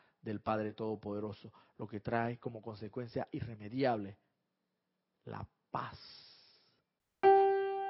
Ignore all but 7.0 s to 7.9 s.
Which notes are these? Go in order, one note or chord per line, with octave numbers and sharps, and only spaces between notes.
G4